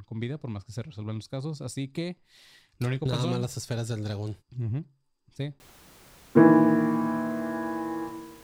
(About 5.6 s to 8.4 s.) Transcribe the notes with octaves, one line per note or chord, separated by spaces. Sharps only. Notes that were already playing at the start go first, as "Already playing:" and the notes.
A#2 D#3 E3